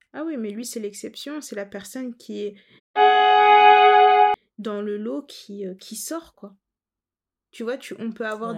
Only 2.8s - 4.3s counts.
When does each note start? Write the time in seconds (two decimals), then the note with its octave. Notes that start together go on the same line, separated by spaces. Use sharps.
2.97 G#4 F#5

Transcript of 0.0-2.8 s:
Ah oui, mais lui, c'est l'exception, c'est la personne qui est